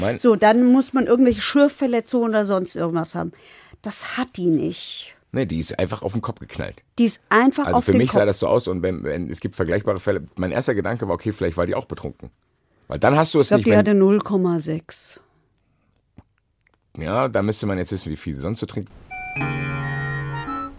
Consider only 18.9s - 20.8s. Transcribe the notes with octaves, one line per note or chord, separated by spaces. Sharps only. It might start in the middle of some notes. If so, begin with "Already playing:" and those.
F#5 D7
D#2 C#3 D#7
A#6
A#5
C#4 E6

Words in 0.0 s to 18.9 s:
so, dann muss man irgendwelche Schürfverletzungen oder sonst irgendwas haben. Das hat die nicht. Nee, die ist einfach auf den Kopf geknallt. Die ist einfach Also auf für den mich Kopf. sah das so aus und wenn, wenn es gibt vergleichbare Fälle, mein erster Gedanke war, okay, vielleicht war die auch betrunken. Weil dann hast du es ich glaube, nicht. die Wenn, hatte 0,6. ja, da müsste man jetzt wissen, wie viel sie sonst so trinkt.